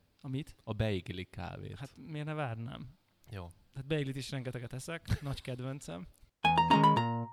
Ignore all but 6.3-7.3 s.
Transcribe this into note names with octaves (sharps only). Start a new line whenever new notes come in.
E2 G#5
A#5
D#3 G#3 C#4 A#5
B5
A#2 A#5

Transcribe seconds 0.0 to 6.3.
Amit? A beigli kávét. Hát miért ne várnám? Jó. Hát beiglit is rengeteget eszek, nagy kedvencem.